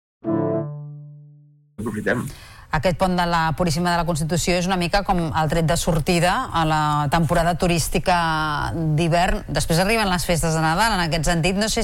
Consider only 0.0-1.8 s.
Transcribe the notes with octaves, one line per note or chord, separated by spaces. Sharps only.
A2 D3 F3 A3 E4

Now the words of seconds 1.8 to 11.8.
aprofitem aquest pont de la Puríssima de la Constitució és una mica com el tret de sortida a la temporada turística d'hivern. Després arriben les festes de Nadal, en aquest sentit no sé